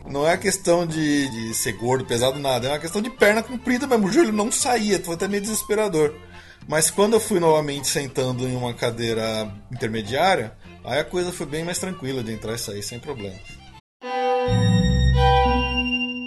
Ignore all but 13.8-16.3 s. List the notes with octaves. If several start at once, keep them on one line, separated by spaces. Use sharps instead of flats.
B3 G5
A1 F#3 A#6
C2
B4 G5
B3 F7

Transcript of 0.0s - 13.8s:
Não é questão de, de ser gordo, pesado, nada. É uma questão de perna comprida mesmo. O joelho não saía, foi até meio desesperador. Mas quando eu fui novamente sentando em uma cadeira intermediária, aí a coisa foi bem mais tranquila de entrar e sair sem problemas.